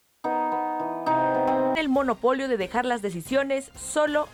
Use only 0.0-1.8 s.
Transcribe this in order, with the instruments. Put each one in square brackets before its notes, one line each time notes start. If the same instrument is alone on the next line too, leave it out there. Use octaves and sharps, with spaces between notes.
[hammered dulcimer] B3 D#4
B3
E3
C3 D#4
B3
C4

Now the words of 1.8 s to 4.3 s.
el monopolio de dejar las decisiones solo